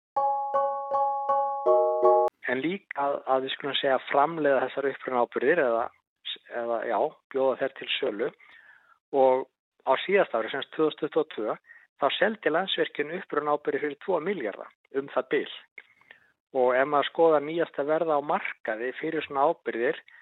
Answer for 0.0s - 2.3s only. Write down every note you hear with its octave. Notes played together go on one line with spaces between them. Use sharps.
C#5 G#5 C#6
C#5 G#5 C#6
C#5 G#5 C#6
C#5 G#5 C#6
F#4 A#4 D#5 G#5 C#6
F#4 A#4 D#5 G#5 C#6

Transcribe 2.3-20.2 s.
en líka að, að við skulum segja framleiða þessar uppruna ábyrðir eða, eða já, bjóða þeir til sölu. Og á síðast ári, semst 2022 þá seldi landsvirkjun uppruna ábyrðir fyrir 2 miljardar um það bil og ef maður skoða nýjasta verða á markaði fyrir svona ábyrðir